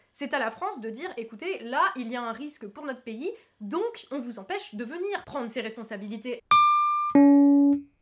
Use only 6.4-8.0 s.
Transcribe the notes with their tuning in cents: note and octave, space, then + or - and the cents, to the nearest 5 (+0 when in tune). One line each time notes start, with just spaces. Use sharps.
D6 +25
C#4 +35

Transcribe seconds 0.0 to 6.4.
C'est à la France de dire écoutez, là, il y a un risque pour notre pays, donc on vous empêche de venir. Prendre ses responsabilités